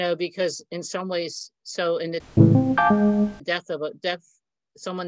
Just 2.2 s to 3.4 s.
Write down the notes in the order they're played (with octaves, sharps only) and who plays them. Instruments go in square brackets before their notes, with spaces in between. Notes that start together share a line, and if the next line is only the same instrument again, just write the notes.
[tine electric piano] A2 C#3 E3 G#3
C4
F5 G#5 A5 D6 G6
G#3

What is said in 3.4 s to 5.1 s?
death of a death someone